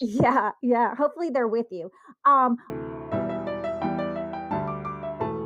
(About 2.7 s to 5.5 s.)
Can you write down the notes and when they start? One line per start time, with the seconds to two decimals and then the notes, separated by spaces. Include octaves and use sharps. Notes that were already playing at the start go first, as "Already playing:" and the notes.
Already playing: D2 C3 E3 A3
3.12 E1 E2 E3 G3 E5
3.29 E5
3.47 D5
3.64 E5
3.81 E2 E3 G3 G5
3.99 D5
4.16 E5
4.33 G5
4.51 D2 D3 G3 A5
4.67 D6
4.85 D6
5.03 E5
5.20 E1 E3 A3 A5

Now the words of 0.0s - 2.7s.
yeah, yeah. Hopefully they're with you. Um,